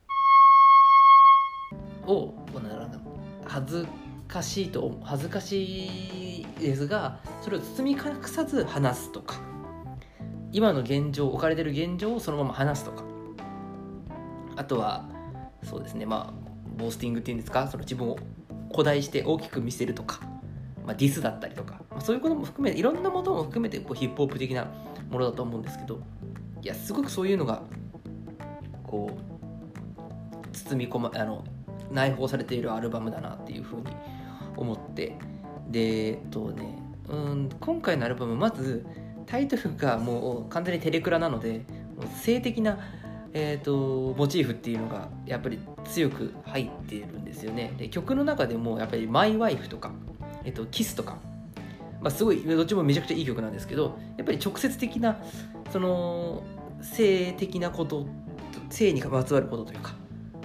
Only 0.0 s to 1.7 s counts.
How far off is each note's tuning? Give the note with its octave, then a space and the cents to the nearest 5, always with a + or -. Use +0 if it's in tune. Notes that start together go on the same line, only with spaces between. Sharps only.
C#6 -30